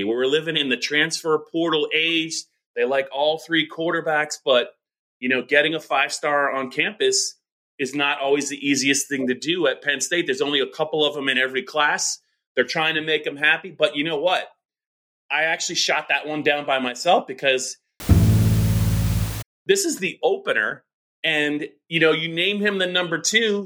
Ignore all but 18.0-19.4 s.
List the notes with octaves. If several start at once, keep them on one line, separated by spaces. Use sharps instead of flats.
A1 F#2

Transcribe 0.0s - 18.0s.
We're living in the transfer portal age. They like all three quarterbacks, but you know, getting a five star on campus is not always the easiest thing to do at Penn State. There's only a couple of them in every class. They're trying to make them happy. But you know what? I actually shot that one down by myself because